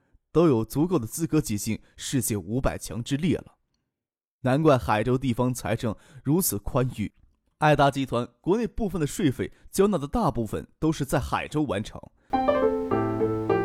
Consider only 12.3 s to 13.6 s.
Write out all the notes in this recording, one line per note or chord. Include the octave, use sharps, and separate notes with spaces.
C4 G5
D5
C5
C4 A4
A2 G4
A2 A4
F3 G4